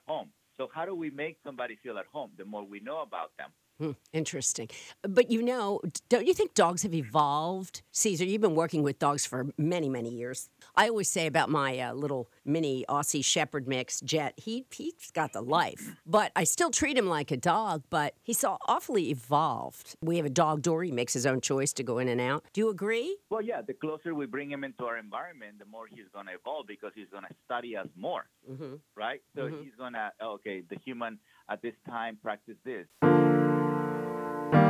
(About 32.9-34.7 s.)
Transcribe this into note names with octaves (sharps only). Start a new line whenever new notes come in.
D3 F3 A#3
D#3 G3 A#3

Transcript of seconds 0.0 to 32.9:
home. So, how do we make somebody feel at home? The more we know about them. Hmm, interesting. But you know, don't you think dogs have evolved? Cesar, you've been working with dogs for many, many years. I always say about my uh, little mini Aussie Shepherd mix, Jet, he, he's got the life. But I still treat him like a dog, but he's awfully evolved. We have a dog door, he makes his own choice to go in and out. Do you agree? Well, yeah, the closer we bring him into our environment, the more he's going to evolve because he's going to study us more, Mm-hmm. right? So he's going to, okay, the human at this time practice this.